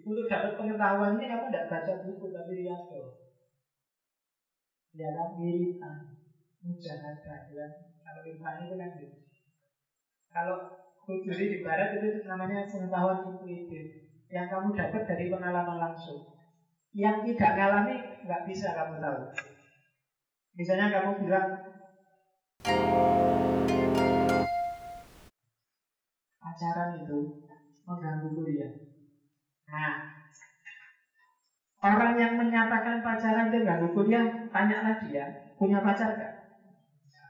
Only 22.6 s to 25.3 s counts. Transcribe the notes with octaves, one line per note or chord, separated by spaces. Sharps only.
F2 G#2 C3 A#3 F5 A#5
F4
A#4 F5
F5